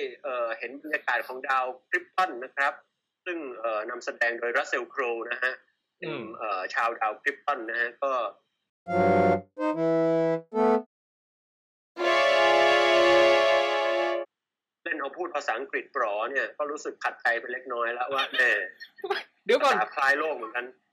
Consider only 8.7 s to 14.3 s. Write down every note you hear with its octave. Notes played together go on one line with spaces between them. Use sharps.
G2 F3 F#3 F5
D#4 C5
E3 E4
A3 B3 A4
F4 G#4 C#5 D5 E5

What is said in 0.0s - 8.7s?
เอ่อเห็นบรรยากาศของดาวคริปตันนะครับซึ่งเอ่อนำแสดงโดยรัสเซลโครนะฮะเป็นอืมเอ่อชาวดาวคริปตันนะฮะก็